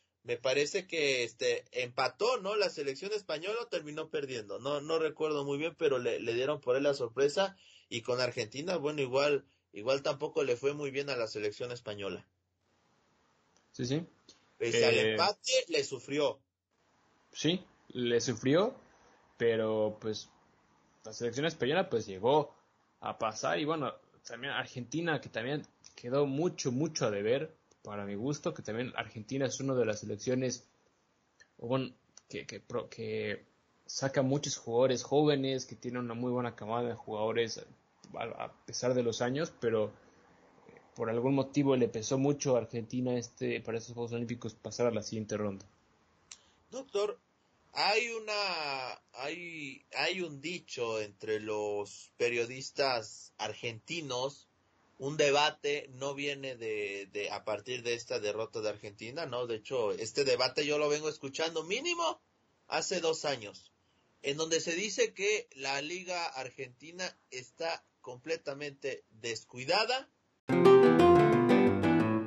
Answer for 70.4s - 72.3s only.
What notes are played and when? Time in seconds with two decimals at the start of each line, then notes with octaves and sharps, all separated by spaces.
70.49 C3 F3
70.65 C3 G4
70.83 E3 B3
70.99 F2 F4
71.15 D3 A3
71.32 B2
71.49 G3 B3 D4
71.67 G2
71.83 E3 B3 D4
72.00 A2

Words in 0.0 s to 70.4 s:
me parece que este empató, ¿no? La selección española terminó perdiendo. No, no recuerdo muy bien, pero le, le dieron por él la sorpresa. Y con Argentina, bueno, igual igual tampoco le fue muy bien a la selección española. Sí, sí. Pese al eh, empate, le sufrió. Sí, le sufrió, pero pues la selección española pues llegó a pasar y bueno, también Argentina que también quedó mucho, mucho a deber para mi gusto, que también Argentina es una de las selecciones bueno, que, que, que saca muchos jugadores jóvenes, que tiene una muy buena camada de jugadores a pesar de los años, pero eh, por algún motivo le pesó mucho a Argentina este para estos Juegos Olímpicos pasar a la siguiente ronda. Doctor, hay una hay hay un dicho entre los periodistas argentinos un debate no viene de, de a partir de esta derrota de Argentina, no, de hecho, este debate yo lo vengo escuchando mínimo hace dos años, en donde se dice que la liga argentina está completamente descuidada,